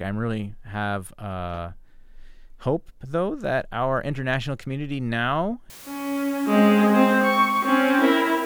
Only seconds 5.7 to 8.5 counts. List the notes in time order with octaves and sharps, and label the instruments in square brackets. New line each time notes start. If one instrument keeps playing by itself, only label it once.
[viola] C#4
G#3 C4
C4 C5
C#6
C4 C#4
E4 A#4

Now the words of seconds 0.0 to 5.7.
I really have uh, hope, though, that our international community now